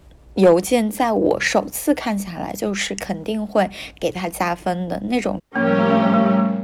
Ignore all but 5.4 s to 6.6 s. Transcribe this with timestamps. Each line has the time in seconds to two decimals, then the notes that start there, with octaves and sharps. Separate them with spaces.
5.56 A2 F3 A#3 C#4 G4 A#4
5.67 G3
5.79 A3
5.90 A3
6.02 G3
6.14 A3
6.26 G3
6.37 A3